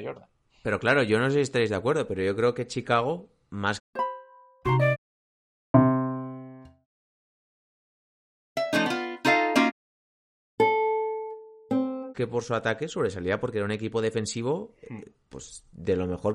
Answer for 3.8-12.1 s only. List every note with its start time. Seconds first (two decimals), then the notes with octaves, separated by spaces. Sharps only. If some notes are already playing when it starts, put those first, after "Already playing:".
3.95 C5 B5
4.65 C3 D#4 F#4 A#5 C6
4.79 D5 D#5
5.74 C3
8.57 E5
8.73 F3 A3 C#4 D#4
8.86 B3 F4
9.25 D#4 F4 A4 D#5 F5
9.56 A#3 C#4 D#4 F4 F#4
10.60 A4
11.71 C4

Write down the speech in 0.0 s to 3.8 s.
Jordan. Pero claro, yo no sé si estaréis de acuerdo, pero yo creo que Chicago, más